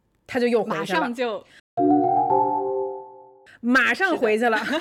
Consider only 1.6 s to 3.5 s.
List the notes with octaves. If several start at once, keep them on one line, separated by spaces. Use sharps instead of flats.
D4 F#4 A#4 F5
F#5
G5
G#5
G4 C5 A5